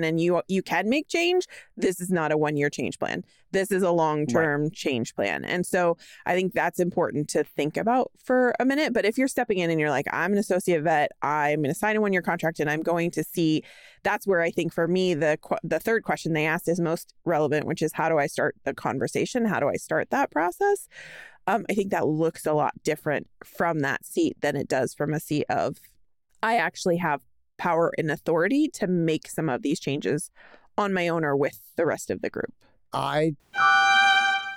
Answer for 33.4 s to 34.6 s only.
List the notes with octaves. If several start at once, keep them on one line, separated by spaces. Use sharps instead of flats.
G5 D6 E6 F#6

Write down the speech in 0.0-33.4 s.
and you you can make change this is not a one year change plan. This is a long term change plan. And so i think that's important to think about for a minute. But if you're stepping in and you're like i'm an associate vet. I'm going to sign a one year contract and i'm going to see that's where i think for me the the third question they asked is most relevant which is how do i start the conversation? How do i start that process? Um, i think that looks a lot different from that seat than it does from a seat of i actually have power and authority to make some of these changes on my own or with the rest of the group. I